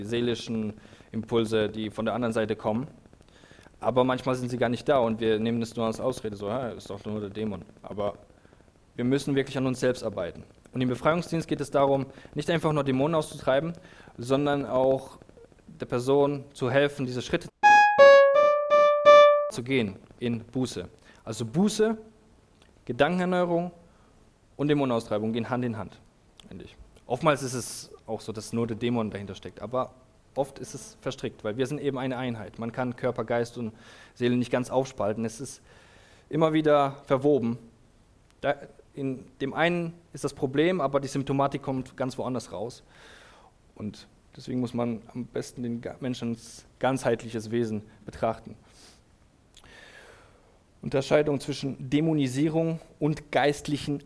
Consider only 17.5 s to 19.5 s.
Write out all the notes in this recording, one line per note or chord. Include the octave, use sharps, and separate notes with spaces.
G#5
C#5
D5
D5
D5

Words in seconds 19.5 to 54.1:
zu gehen in Buße. Also Buße, Gedankenerneuerung und Dämonenaustreibung gehen Hand in Hand. Eigentlich. Oftmals ist es auch so, dass nur der Dämon dahinter steckt, aber oft ist es verstrickt, weil wir sind eben eine Einheit. Man kann Körper, Geist und Seele nicht ganz aufspalten. Es ist immer wieder verwoben. Da, in dem einen ist das Problem, aber die Symptomatik kommt ganz woanders raus. Und deswegen muss man am besten den Menschen als ganzheitliches Wesen betrachten. Unterscheidung zwischen Dämonisierung und geistlichen